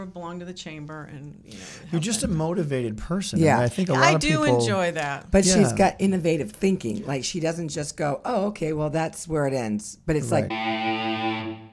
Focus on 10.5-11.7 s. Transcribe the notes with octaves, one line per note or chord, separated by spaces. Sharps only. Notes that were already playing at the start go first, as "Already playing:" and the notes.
Already playing: A2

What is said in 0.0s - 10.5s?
belong to the chamber and you know You're help just a motivated person. Yeah. and I think a lot I of do people. enjoy that But she's got innovative thinking. Like she doesn't just go, "Oh, okay, well that's where it ends." But it's like,